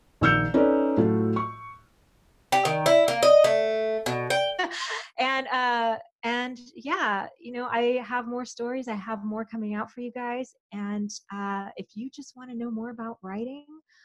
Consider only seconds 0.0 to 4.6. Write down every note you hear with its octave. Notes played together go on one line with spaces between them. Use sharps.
A#1 D#3 E6 F6 G6 C#7
C#4 D#4 A4 B4 D5
A2 F#3 A3 F4 F#4
C#6
G4
D#3
E4
A#3
D#5
A3
B2
G5